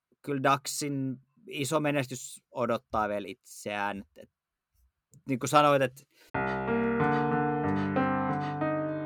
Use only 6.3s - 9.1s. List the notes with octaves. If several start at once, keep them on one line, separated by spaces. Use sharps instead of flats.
C2
A#3
D3
D3
G2
C4
D3
D#4